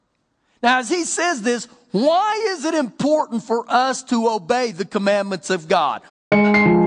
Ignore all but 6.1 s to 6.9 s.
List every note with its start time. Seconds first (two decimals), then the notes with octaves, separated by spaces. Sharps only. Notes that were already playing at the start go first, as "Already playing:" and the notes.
6.32 G#3 C#7
6.54 C7
6.65 F3